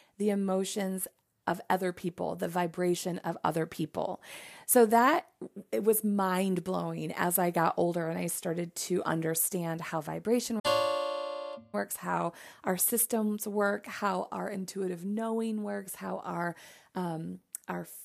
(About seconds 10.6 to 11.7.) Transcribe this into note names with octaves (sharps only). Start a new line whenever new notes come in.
D4 F4 C#5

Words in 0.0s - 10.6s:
the emotions of other people, the vibration of other people. So that it was mind blowing as I got older and I started to understand how vibration